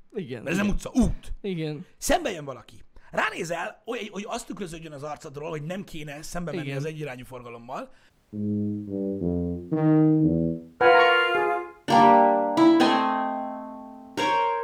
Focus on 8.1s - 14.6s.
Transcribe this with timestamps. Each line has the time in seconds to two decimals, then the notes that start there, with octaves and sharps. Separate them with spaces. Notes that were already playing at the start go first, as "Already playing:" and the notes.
8.33 G#2
8.88 G2
9.21 F2
9.72 D#3
10.23 E2
10.81 F4 A#4 B4 F#5 G#5
10.95 A#5 C#6
11.35 G#4
11.88 G3 A#3 D4
12.57 E4
12.80 A3 C4 D#5 G#5
14.17 A#4 C5 C#5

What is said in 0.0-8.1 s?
Igen. Mert ez nem utca, út. Igen. Szembe jön valaki. Ránézel, hogy, hogy azt tükröződjön az arcodról, hogy nem kéne szembe menni Igen. az egyirányú forgalommal,